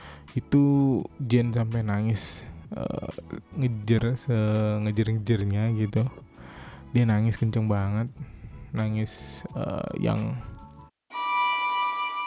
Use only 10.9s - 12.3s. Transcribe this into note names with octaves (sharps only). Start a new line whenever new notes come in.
B5 D6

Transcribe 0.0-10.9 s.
Itu Jen sampai nangis uh, ngejer se ngejer-ngejernya gitu. Dia nangis kenceng banget nangis uh, yang